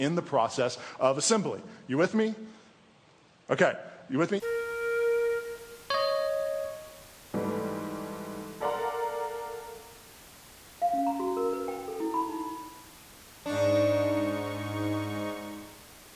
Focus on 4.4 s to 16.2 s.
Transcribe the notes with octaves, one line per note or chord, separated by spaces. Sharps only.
A#4
C#5 D#5
G#2 E3 G3 A3
A4 A#4 D5 F5 F#5 A#5
F5
C#4
A#5
F#4
A#4
B4
G5
A4
E4
B5
D#4
G#2 D4 D#4 C#6